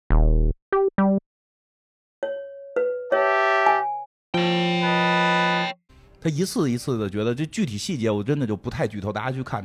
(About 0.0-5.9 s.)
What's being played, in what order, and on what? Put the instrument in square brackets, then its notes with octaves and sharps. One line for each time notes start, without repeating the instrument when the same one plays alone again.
[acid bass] D#1
G4
G3
[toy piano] C#5
B4
[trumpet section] G4 E5 A5 [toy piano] C#5
[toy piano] G#5
[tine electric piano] F3 [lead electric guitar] C#5 G5
[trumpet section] B4 D#5 A5